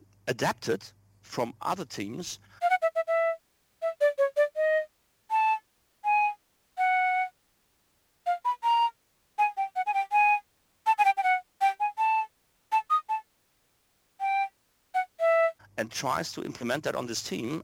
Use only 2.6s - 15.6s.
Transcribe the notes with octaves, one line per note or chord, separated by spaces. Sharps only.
F5
F#5
E5
E5
E5
E5
D5
C#5
D5
D#5
A5
G#5
F#5
F5
B5
A#5
G#5
G5
F#5
G#5
G5
G#5
A5
G#5
G5
G5
F#5
G5
G#5
A5
A5
D#6
A5
G5
F#5
E5